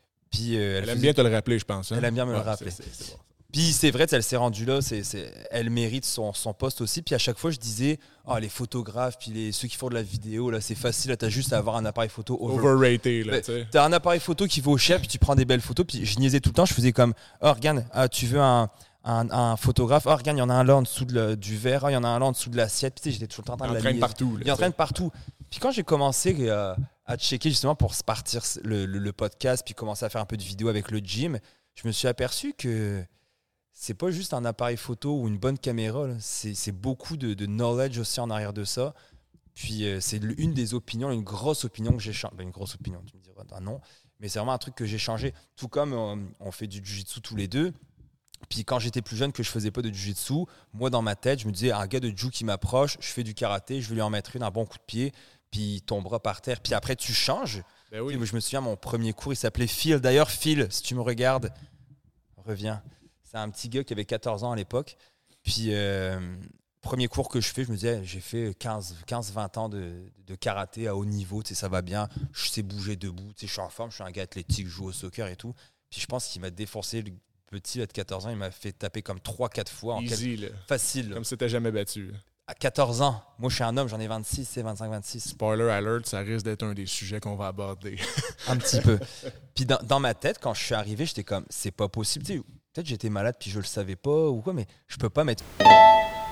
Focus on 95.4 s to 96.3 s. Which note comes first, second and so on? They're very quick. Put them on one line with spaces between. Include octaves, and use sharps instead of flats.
D#5 A5 E5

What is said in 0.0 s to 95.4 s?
Puis euh, elle, aime bien te le rappeler, je pense. Hein. Elle aime bien me le rappeler. Puis c'est vrai, elle s'est rendue là, c'est, elle mérite son, son, poste aussi. Puis à chaque fois, je disais, oh, les photographes, puis les, ceux qui font de la vidéo, là, c'est facile, t'as juste à avoir un appareil photo overrated. Là, t'as un appareil photo qui vaut cher, puis tu prends des belles photos. Puis je niaisais tout le temps, je faisais comme, oh, regarde, ah, tu veux un, un, un, photographe, oh, regarde, il y en a un là en dessous de du verre, oh, il y en a un là en dessous de l'assiette. Puis j'étais tout le temps en train de la partout. il entraîne partout. Puis quand j'ai commencé euh, à checker justement pour partir le, le, le podcast, puis commencer à faire un peu de vidéo avec le gym, je me suis aperçu que c'est pas juste un appareil photo ou une bonne caméra, c'est beaucoup de, knowledge aussi en arrière de ça. Puis euh, c'est une des opinions, une grosse opinion que j'ai changé. Ben, une grosse opinion, tu me diras, ah non, mais c'est vraiment un truc que j'ai changé. Tout comme euh, on fait du jiu-jitsu tous les deux. Puis quand j'étais plus jeune, que je faisais pas de jiu-jitsu, moi dans ma tête, je me disais, un gars de jiu qui m'approche, je fais du karaté, je vais lui en mettre une, un bon coup de pied, puis il tombera par terre. Puis après, tu changes. Ben oui. je me souviens, mon premier cours, il s'appelait Phil. D'ailleurs, Phil, si tu me regardes, reviens. C'est un petit gars qui avait 14 ans à l'époque. Puis, euh, premier cours que je fais, je me disais, j'ai fait 15-20 ans de, karaté à haut niveau, tu sais, ça va bien, je sais bouger debout, tu sais, je suis en forme, je suis un gars athlétique, je joue au soccer et tout. Puis je pense qu'il m'a défoncé le petit de 14 ans, il m'a fait taper comme 3-4 fois. Easy, Facile. Comme si t'étais jamais battu. À 14 ans, moi je suis un homme, j'en ai 26, c'est 25-26. Spoiler alert, ça risque d'être un des sujets qu'on va aborder. un petit peu. Puis dans, dans, ma tête, quand je suis arrivé, j'étais comme, c'est pas possible. Tu sais, Peut-être j'étais malade puis je le savais pas ou quoi, mais je peux pas m'être